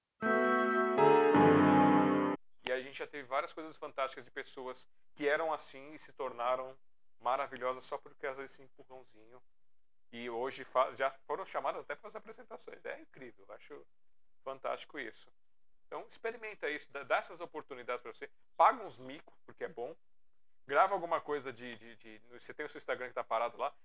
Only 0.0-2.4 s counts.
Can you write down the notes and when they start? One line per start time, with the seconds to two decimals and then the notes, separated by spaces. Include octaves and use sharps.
0.22 A3 B3 F#4 E5 G6
0.98 D3 G#4 E5 G#5 A#5
1.34 G2 D3 D#3 F3 C4 G#5